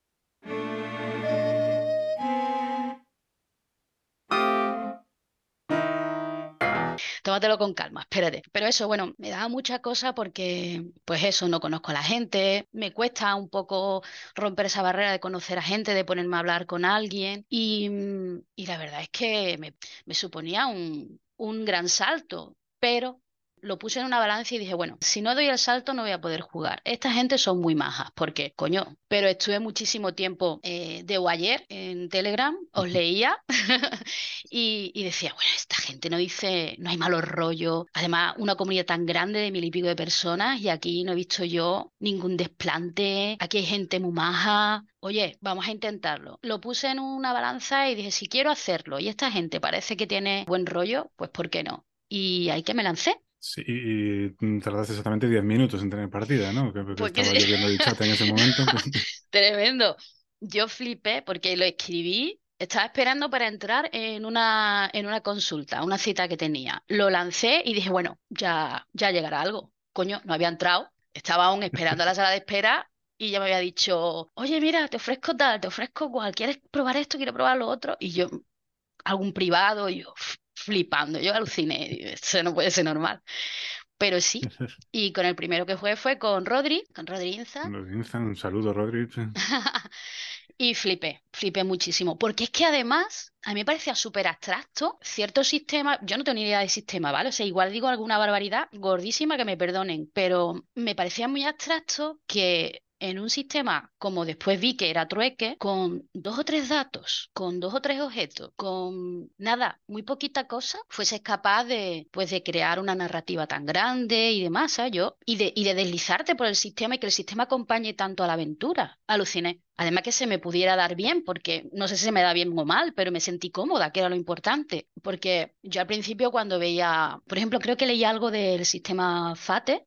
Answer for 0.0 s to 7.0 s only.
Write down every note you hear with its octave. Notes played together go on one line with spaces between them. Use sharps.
A#2 A3 D4
D#5
B3 C4 G#5
A3 C4 F4 G4 D#6
D#3 D#4 E4
B1 G#2 F4 C7
B1 E2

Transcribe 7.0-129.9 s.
tómatelo con calma, espérate. Pero eso, bueno, me daba mucha cosa porque, pues eso, no conozco a la gente, me cuesta un poco romper esa barrera de conocer a gente, de ponerme a hablar con alguien. Y, y la verdad es que me, me suponía un, un gran salto, pero lo puse en una balanza y dije, bueno, si no doy el salto no voy a poder jugar. Esta gente son muy majas, porque, coño, pero estuve muchísimo tiempo eh, de ayer en Telegram, os leía y, y decía, bueno, esta gente no dice, no hay malos rollos. Además, una comunidad tan grande de mil y pico de personas y aquí no he visto yo ningún desplante, aquí hay gente muy maja. Oye, vamos a intentarlo. Lo puse en una balanza y dije, si quiero hacerlo y esta gente parece que tiene buen rollo, pues ¿por qué no? Y ahí que me lancé. Sí, y, tardaste exactamente 10 minutos en tener partida, ¿no? Que, que Porque estaba sí. lloviendo el chat en ese momento. pues, Tremendo. Yo flipé porque lo escribí, estaba esperando para entrar en una, en una consulta, una cita que tenía. Lo lancé y dije, bueno, ya, ya llegará algo. Coño, no había entrado, estaba aún esperando a la sala de espera y ya me había dicho, oye, mira, te ofrezco tal, te ofrezco cual, ¿quieres probar esto? ¿Quieres probar lo otro? Y yo, algún privado, y yo flipando, yo aluciné, esto no puede ser normal. Pero sí, y con el primero que jugué fue con Rodri, con Rodri Inza. dicen, un saludo, Rodri. Y flipé, flipé muchísimo, porque es que además a mí me parecía súper abstracto cierto sistema, yo no tengo ni idea de sistema, ¿vale? O sea, igual digo alguna barbaridad gordísima que me perdonen, pero me parecía muy abstracto que en un sistema, como después vi que era trueque, con dos o tres datos, con dos o tres objetos, con nada, muy poquita cosa, fueses capaz de, pues, de crear una narrativa tan grande y demás, ¿sabes? Yo, y de, y de deslizarte por el sistema y que el sistema acompañe tanto a la aventura. Aluciné. Además que se me pudiera dar bien, porque no sé si se me da bien o mal, pero me sentí cómoda, que era lo importante. Porque yo al principio cuando veía, por ejemplo, creo que leía algo del sistema FATE,